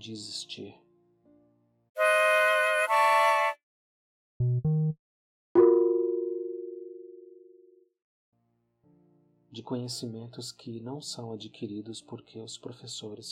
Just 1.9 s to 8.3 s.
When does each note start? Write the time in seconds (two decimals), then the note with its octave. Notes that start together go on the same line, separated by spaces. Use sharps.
1.97 C5 D#5 F#6
2.88 D5 E5 A5 C#6
4.40 B2
4.65 D#3
5.55 F4 F#4 A#4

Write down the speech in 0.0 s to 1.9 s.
de existir,